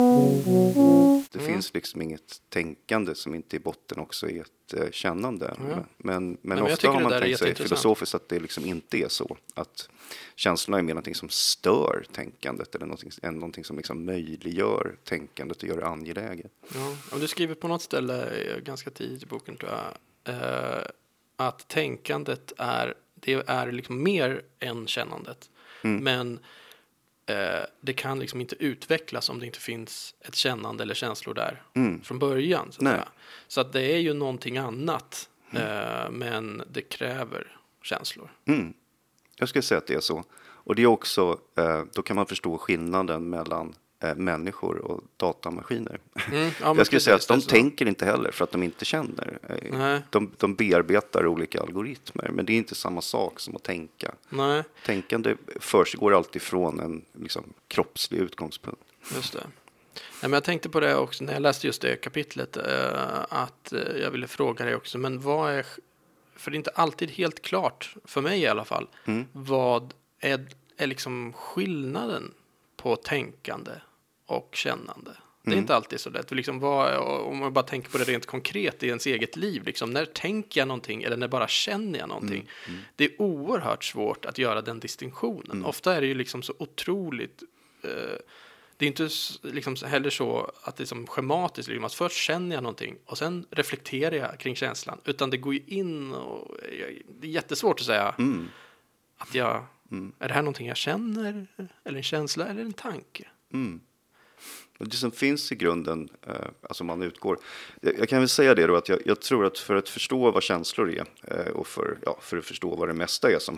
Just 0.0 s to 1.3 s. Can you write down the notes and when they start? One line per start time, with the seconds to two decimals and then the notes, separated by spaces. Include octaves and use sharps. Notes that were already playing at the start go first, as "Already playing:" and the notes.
Already playing: B3
0.13 C#3 F#3
0.44 B2 F#3
0.75 A#2 F3 C#4